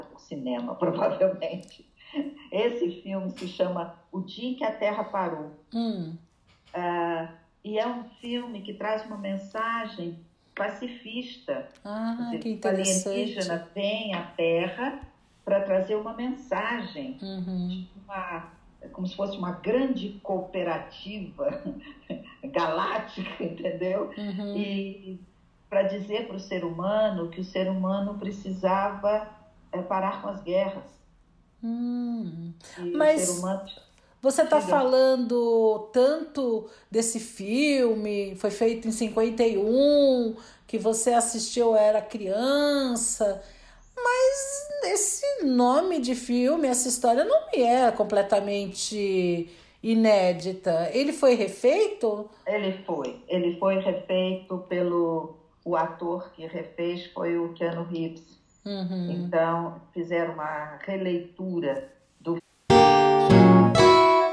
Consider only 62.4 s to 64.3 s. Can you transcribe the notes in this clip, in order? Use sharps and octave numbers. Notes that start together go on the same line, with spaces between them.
D3 A#3 G4
A#2 F#3 G#3 C#4
E4 F#4 D5 E5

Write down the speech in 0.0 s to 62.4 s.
por cinema, provavelmente. Esse filme se chama O Dia em que a Terra Parou. Hum. Uh, e é um filme que traz uma mensagem pacifista. Ah, dizer, que interessante. O alienígena vem à Terra para trazer uma mensagem, uhum. uma, como se fosse uma grande cooperativa galáctica, entendeu? Uhum. E para dizer para o ser humano que o ser humano precisava é, parar com as guerras. Hum. Mas humano você está falando tanto desse filme, foi feito em 51, que você assistiu era criança, mas esse nome de filme, essa história não me é completamente inédita. Ele foi refeito? Ele foi. Ele foi refeito pelo o ator que refez foi o Keanu Reeves. Uhum. Então fizeram uma releitura do